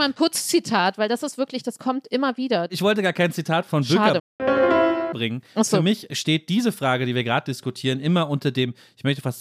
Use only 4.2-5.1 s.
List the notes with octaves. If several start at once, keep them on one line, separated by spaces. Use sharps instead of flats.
C4
C#4
C4
F4
E4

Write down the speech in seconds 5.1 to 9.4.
bringen. Ach so. Für mich steht diese Frage, die wir gerade diskutieren, immer unter dem, ich möchte fast